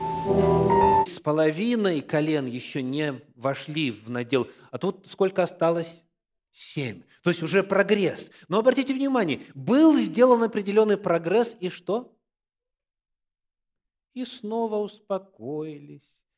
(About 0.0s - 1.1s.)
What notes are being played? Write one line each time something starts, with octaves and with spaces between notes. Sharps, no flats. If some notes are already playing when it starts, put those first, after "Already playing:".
Already playing: A5
E2 B2 G3
A#5
A5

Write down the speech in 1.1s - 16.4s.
с половиной колен еще не вошли в надел, а тут сколько осталось? Семь. То есть уже прогресс. Но обратите внимание, был сделан определенный прогресс, и что? И снова успокоились,